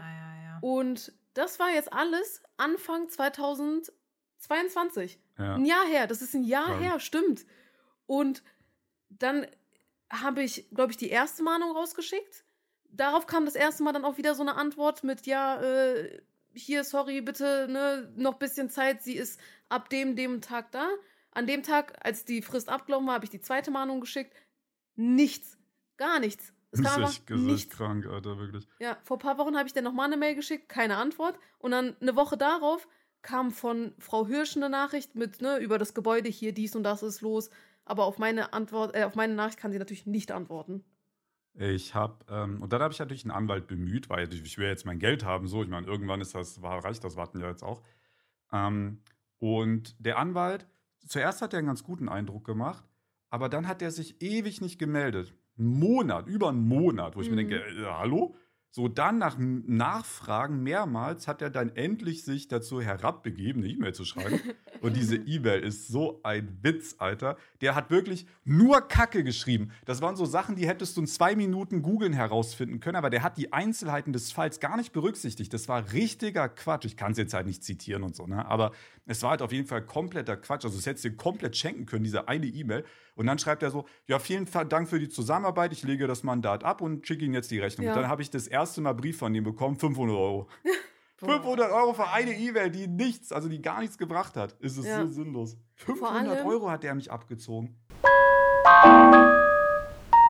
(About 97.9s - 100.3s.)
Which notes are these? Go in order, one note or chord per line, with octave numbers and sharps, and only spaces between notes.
C#5 B5 G#6
F5 A5 C6 C#6 D#6 G6
A3 B3 E4 D5 G5 C#6
D5 D#6 G#6
A#5